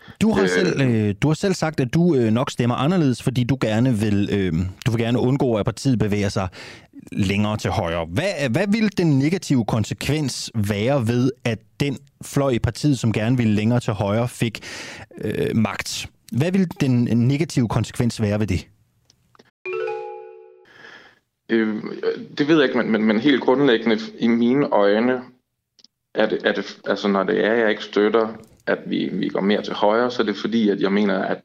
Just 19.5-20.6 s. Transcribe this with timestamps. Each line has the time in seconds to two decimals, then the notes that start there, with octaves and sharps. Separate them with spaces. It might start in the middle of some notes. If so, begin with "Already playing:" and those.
19.66 F#4
19.73 A4
19.80 B4
19.87 G#5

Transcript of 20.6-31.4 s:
Øh, det ved jeg ikke, men, men, men helt grundlæggende i mine øjne, er det, er det, altså når det er, jeg ikke støtter, at vi, vi går mere til højre, så er det fordi, at jeg mener, at,